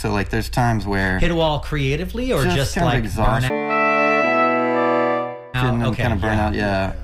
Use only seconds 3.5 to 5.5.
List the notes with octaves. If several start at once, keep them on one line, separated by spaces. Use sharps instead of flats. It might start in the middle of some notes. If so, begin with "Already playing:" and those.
Already playing: D3 A3 D4
E5
B2 B3 E4
D5